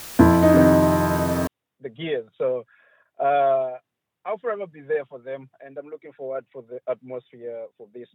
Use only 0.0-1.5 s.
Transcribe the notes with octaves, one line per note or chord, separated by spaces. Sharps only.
F2 E4
D#4
C3 D#3